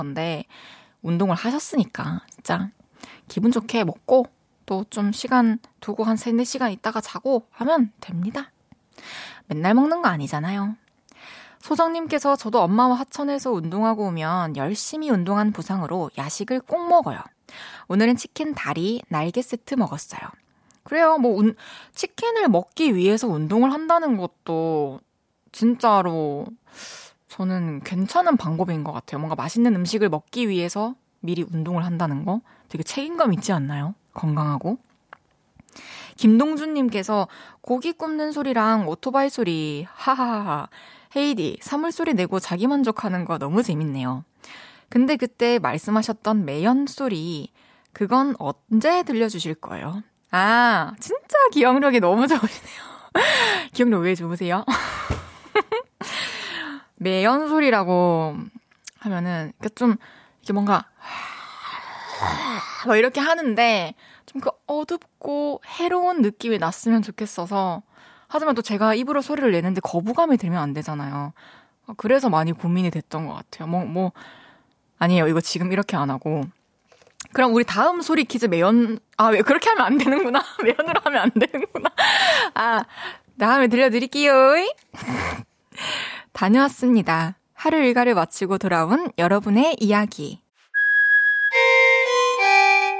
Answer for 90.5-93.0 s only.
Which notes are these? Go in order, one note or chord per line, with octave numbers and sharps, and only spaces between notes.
G#6
A#4 C5 C7
B4 C6
G4 G#5 D7